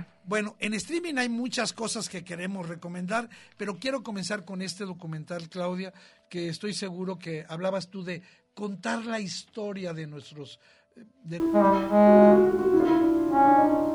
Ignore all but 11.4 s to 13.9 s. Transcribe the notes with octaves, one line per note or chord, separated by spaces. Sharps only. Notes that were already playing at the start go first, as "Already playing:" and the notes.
Already playing: E4
G#3
G3
G#3
F#4
F4
F#4
F#4
F#4
E4
F4
E4
D4
C#4 D4
D4
D#4